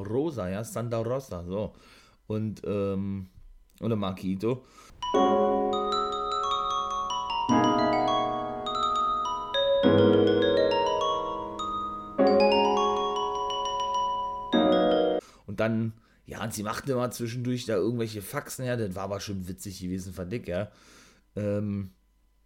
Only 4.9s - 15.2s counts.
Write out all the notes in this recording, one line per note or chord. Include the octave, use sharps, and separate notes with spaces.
B5
G#3 C#4 F#4 C#6
D#6
E6
D#6
E6
C#6
D#6
C#6
C#6
B5
A#5
B2 A#3 D#4 G#4 B5
B5
E5
F#5
C#6
D#6
E6
D#6
D#6
B5
C#5
G#2 E3 G#3 B3 B4
A#4
A#4
B4
C#5
D#5
A#5
B5
C#6
D#6
G#3 C#4 F#4 C#5
F#5
G#5
A#5
B5
C#6
C#6
B5
B5
B5
B5
B5
B5
F#3 A#3 D#4 C#5
B4
A#4